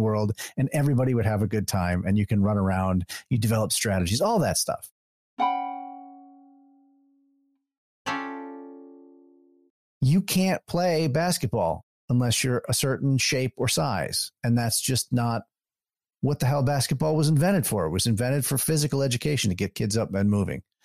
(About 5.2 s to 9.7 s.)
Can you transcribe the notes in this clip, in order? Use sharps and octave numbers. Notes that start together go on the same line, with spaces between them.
C#4 F#5 G5 B5
C#4 F4 G4 A4 C#5 D5